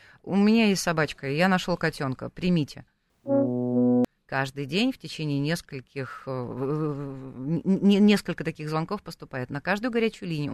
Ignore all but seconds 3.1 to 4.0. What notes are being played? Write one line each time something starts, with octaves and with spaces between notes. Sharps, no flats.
B2 C#4
B3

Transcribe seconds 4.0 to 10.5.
каждый день в течение нескольких, э, несколько таких звонков поступает на каждую горячую линию.